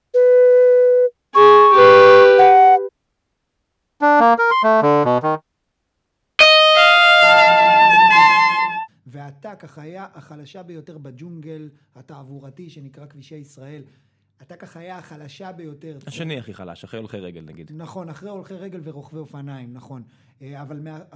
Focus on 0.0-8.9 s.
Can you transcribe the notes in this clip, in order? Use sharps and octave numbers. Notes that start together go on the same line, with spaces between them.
B4
G#4 C#6
G4 B4
F#5
D4
A#3
A#4
C6
A3
D3
B2
D#3
D#5
F5
A5
C6